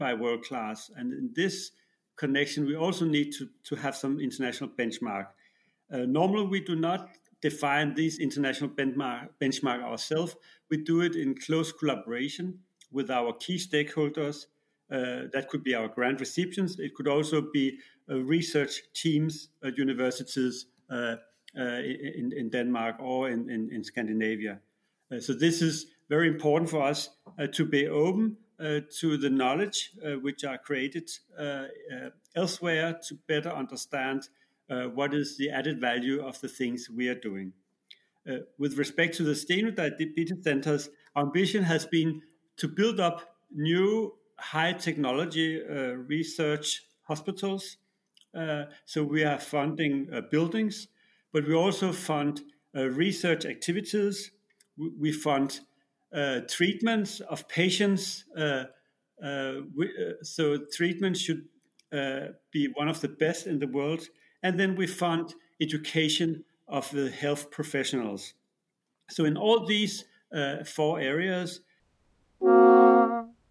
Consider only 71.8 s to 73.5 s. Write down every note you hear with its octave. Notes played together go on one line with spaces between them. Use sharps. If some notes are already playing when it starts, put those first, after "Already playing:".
A#3 C4 F#4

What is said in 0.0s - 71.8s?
by world class. And in this connection, we also need to, to have some international benchmark. Uh, normally, we do not define these international benchmark, benchmark ourselves. We do it in close collaboration with our key stakeholders. Uh, that could be our grant recipients. It could also be uh, research teams at universities uh, uh in, in, Denmark or in, in, in Scandinavia. Uh, so this is very important for us uh, to be open to the knowledge which are created elsewhere to better understand uh, what is the added value of the things we are doing. Uh, with respect to the Steno Diabetes Centers, our ambition has been to build up new high technology uh, research hospitals. Uh, so we are funding uh, buildings, but we also fund uh, research activities. We, fund treatments of patients. We, so treatment should be one of the best in the world and then we fund education of the health professionals. So, in all these uh, four areas,